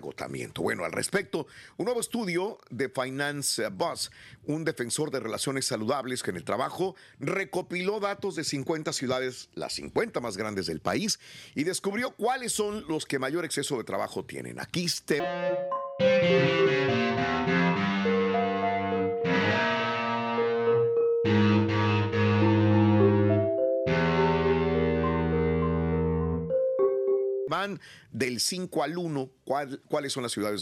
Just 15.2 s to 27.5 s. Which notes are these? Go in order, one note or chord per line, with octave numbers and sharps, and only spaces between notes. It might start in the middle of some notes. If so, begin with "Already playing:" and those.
Already playing: F3 C#5 F5
C#5
C6
G3 C5
F3
G4
C#3
E3
G4
C#3
A#2 F5
E2 F5
F2 G4
G2 F5
A#4
F5
F5
A#4
F2 A#4
G2
G#2
A#2 E5
A#4
A#4
A#4
A#4
A#4
G#2 E4
E4
G#2
A#4
G#2 A#4
E4
E4
G4
E5
C5
E2 G4
G4
G4
A#4
C6
A#4
C6
A#4
C6
C5
G4
G4